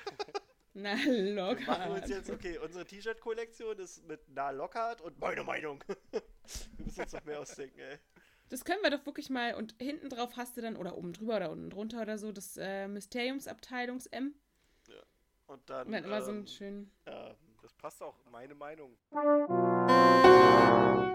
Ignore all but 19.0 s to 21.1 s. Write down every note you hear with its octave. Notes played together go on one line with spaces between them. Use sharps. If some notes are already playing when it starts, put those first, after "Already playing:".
D4
B2 F#3 F4
C4
C2 G2 A#2 F#4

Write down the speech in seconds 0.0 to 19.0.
Na, Wir machen uns Lockhart. jetzt, okay, unsere T-Shirt-Kollektion ist mit Na Lockhart und meine Meinung. Wir müssen uns noch mehr ausdenken, ey. Das können wir doch wirklich mal. Und hinten drauf hast du dann, oder oben drüber oder unten drunter oder so, das äh, Mysteriumsabteilungs-M. Und dann. Und dann immer so ähm, einen schönen. ja, Das passt auch, meine Meinung.